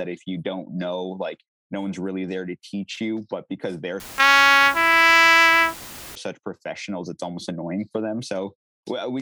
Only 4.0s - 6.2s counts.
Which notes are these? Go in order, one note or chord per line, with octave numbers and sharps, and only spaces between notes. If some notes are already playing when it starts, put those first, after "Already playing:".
C#4
E4